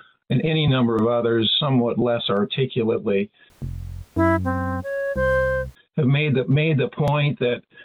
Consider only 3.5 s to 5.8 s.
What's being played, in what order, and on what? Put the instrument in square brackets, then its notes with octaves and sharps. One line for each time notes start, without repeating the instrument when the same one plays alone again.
[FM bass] F1
[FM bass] F#2 [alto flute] E4
[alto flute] C4
C#5
[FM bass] C2 [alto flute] C5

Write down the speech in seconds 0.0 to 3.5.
and any number of others, somewhat less articulately,